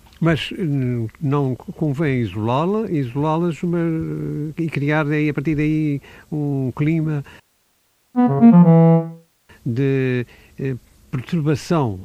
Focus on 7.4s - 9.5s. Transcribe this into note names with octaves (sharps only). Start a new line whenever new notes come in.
B3
C#3
A#3
F3
E3